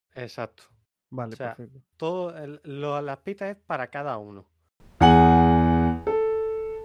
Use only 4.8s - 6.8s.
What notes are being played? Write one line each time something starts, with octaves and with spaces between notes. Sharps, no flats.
E2 G#4 F#5 G#5 F#7
A4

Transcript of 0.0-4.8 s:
Exacto. Vale, O sea, perfecto. Todo el- lo- las pistas es para cada uno.